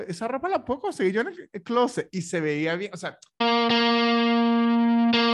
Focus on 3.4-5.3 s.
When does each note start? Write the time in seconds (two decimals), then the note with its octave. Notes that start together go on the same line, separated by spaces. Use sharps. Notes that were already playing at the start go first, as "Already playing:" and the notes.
Already playing: A#3
3.70 A#3
5.14 A#3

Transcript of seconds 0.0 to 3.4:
esa ropa la puedo conseguir yo en el closet. Y se veía bien. O sea,